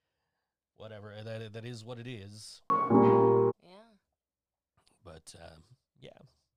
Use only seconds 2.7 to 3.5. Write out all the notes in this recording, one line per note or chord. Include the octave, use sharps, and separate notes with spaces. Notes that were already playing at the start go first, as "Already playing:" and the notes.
Already playing: C#6
A#2 G3 A#3